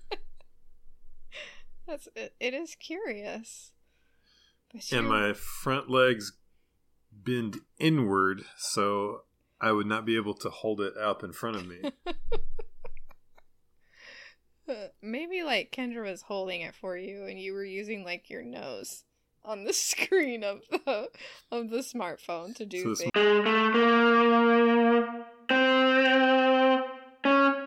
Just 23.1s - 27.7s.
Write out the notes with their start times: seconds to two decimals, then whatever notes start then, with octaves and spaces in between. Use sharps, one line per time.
23.16 G#3
23.46 A3
23.74 A#3
25.51 C4
27.25 C#4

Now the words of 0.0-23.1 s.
That's it, it is curious. But And my front legs bend inward, so I would not be able to hold it up in front of me. Maybe like Kendra was holding it for you and you were using like your nose on the screen of the of the smartphone to do so the things.